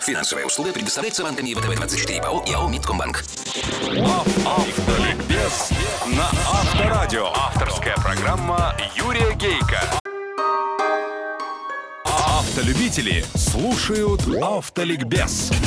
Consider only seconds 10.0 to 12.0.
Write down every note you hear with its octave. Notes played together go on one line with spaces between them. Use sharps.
G4
D#5 A#5 C#6
D#4 G#4 G5 D6
C#6
C#5